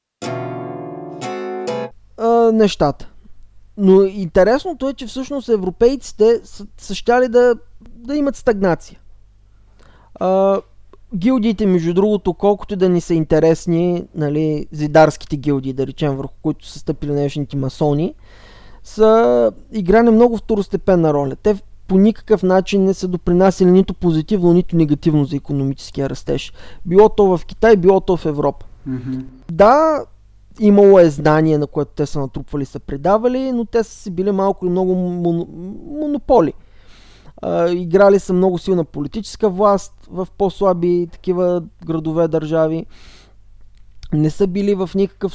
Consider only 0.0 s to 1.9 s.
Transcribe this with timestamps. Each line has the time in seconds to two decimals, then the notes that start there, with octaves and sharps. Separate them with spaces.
0.22 E2 B2 D3 C#4 F4
1.21 G#3 C4 F#4 A4 F#5
1.67 C3 G3 A3 G#4 B4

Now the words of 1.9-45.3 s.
а, нещата. Но интересното е, че всъщност европейците са, са щяли да, да имат стагнация. А, гилдиите, между другото, колкото да ни са интересни, нали, зидарските гилдии, да речем, върху които са стъпили днешните масони, са играли много второстепенна роля. Те по никакъв начин не са допринасяли нито позитивно, нито негативно за економическия растеж. Било то в Китай, било то в Европа. Mm-hmm. Да, имало е знание, на което те са натрупвали, са предавали, но те са си били малко и много монополи. А, играли са много силна политическа власт в по-слаби такива градове, държави. Не са били в никакъв